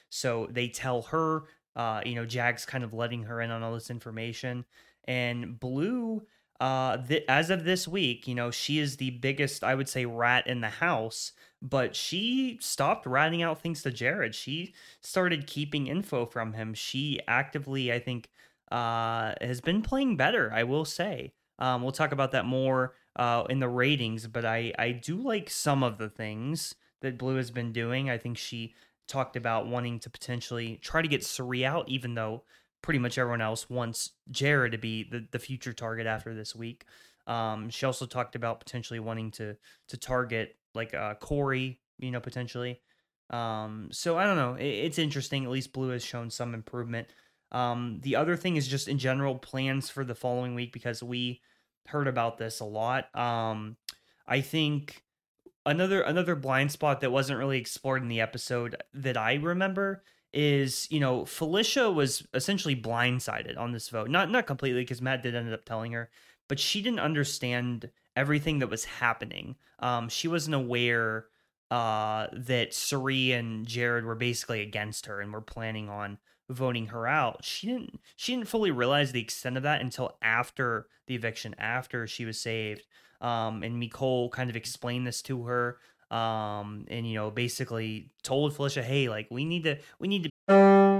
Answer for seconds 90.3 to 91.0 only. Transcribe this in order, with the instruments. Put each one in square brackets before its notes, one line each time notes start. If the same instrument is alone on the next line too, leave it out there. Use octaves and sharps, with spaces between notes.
[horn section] G3